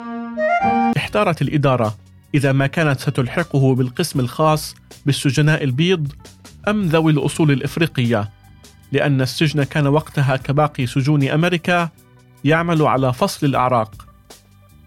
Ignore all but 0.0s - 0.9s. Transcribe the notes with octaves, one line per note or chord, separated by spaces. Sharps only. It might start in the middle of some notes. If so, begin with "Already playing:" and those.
Already playing: A#3
D#5
F5
A#3 G5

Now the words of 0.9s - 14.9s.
احتارت الإدارة إذا ما كانت ستلحقه بالقسم الخاص بالسجناء البيض أم ذوي الأصول الإفريقية لأن السجن كان وقتها كباقي سجون أمريكا يعمل على فصل الأعراق.